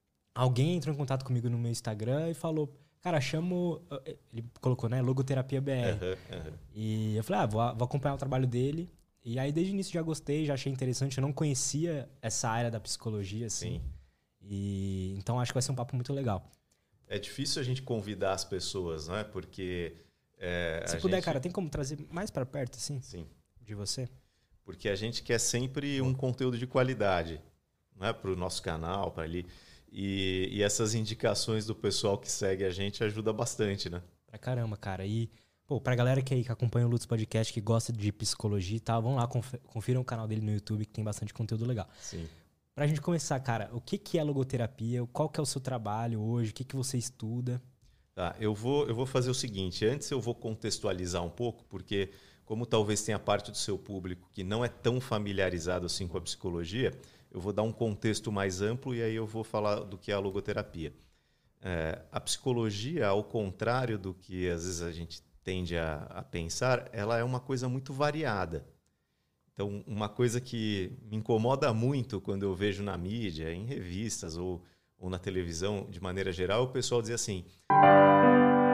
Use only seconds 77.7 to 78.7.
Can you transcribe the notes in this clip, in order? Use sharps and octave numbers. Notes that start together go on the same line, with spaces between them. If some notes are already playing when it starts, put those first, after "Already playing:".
Already playing: D3 G3 G5 B5 C6
G2 D5 F5
B3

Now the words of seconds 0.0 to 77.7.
alguém entrou em contato comigo no meu Instagram e falou, cara, chamo. Ele colocou, né? Logoterapia BR. Uhum, uhum. E eu falei, ah, vou, vou acompanhar o trabalho dele. E aí, desde o início, já gostei, já achei interessante. Eu não conhecia essa área da psicologia, assim. Sim. E então acho que vai ser um papo muito legal. É difícil a gente convidar as pessoas, não é? Porque é, se puder, gente... cara, tem como trazer mais para perto, assim? Sim. De você? Porque a gente quer sempre um conteúdo de qualidade, não é? Para o nosso canal, para ali. E, e, essas indicações do pessoal que segue a gente ajuda bastante, né? Pra caramba, cara. E, pô, pra galera que aí que acompanha o Lutz Podcast, que gosta de psicologia e tal, vão lá, confiram o canal dele no YouTube, que tem bastante conteúdo legal. Sim. Pra gente começar, cara, o que, que é logoterapia? Qual que é o seu trabalho hoje? O que, que você estuda? Tá, eu vou, eu vou fazer o seguinte. Antes eu vou contextualizar um pouco, porque como talvez tenha parte do seu público que não é tão familiarizado assim com a psicologia, eu vou dar um contexto mais amplo e aí eu vou falar do que é a logoterapia. É, a psicologia, ao contrário do que às vezes a gente tende a, a pensar, ela é uma coisa muito variada. Então, uma coisa que me incomoda muito quando eu vejo na mídia, em revistas ou, ou na televisão, de maneira geral, o pessoal diz assim: